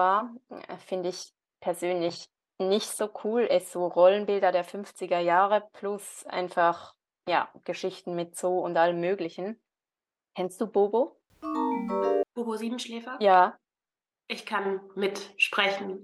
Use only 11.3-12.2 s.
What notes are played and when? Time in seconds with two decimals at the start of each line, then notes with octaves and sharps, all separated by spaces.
11.43 D#4 E5 C#6 D6
11.54 C4 A#4 A5 A#5
11.72 G3 A#3
11.88 G4 B4 D5 A#5 C#6 E6
12.02 D4 G4 G#4 A#4 D5 F5